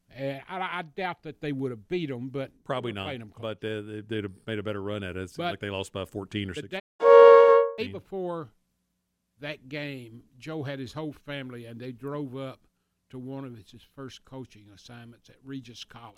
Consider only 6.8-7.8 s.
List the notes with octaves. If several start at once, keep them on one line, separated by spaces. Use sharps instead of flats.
A#4 C#5